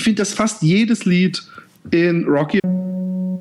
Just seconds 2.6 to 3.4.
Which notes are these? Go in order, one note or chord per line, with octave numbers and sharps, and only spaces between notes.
F#3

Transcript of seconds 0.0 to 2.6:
finde, dass fast jedes Lied in Rocky